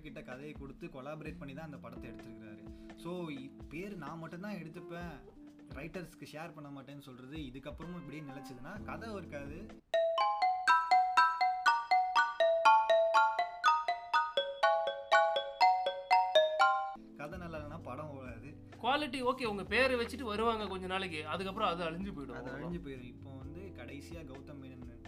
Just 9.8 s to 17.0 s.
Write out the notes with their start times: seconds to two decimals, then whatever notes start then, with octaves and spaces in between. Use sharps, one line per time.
9.94 E5
10.18 G#5 C6
10.42 F#5
10.68 B5 E6 G6
10.91 F#5
11.17 B5 E6 G6
11.41 F#5
11.66 A#5 D6 F#6
11.91 F#5
12.16 A#5 D6 F#6
12.40 E5
12.65 A5 C#6 F6
12.90 E5
13.14 A5 C#6 F6
13.39 F5
13.64 A#5 D#6 F#6
13.88 F5
14.14 A#5 D#6 F#6
14.37 C#5
14.63 E5 G#5 C#6 F#6
14.87 C#5
15.12 E5 G#5 C#6 F#6
15.36 C#5
15.61 F#5 A#5
15.86 C#5
16.11 F#5 A#5
16.35 D#5
16.60 G5 C6 F6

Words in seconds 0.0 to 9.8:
கிட்ட கதையை கொடுத்து கொலாபரேட் பண்ணி தான் அந்த படத்தை எடுத்திருக்கிறாரு. ஸோ பேர் நான் மட்டும்தான் எடுத்துப்பேன். ரைட்டர்ஸ்க்கு ஷேர் பண்ண மாட்டேன்னு சொல்றது இதுக்கப்புறமும் இப்படியே நிலைச்சதுன்னா கதை இருக்காது.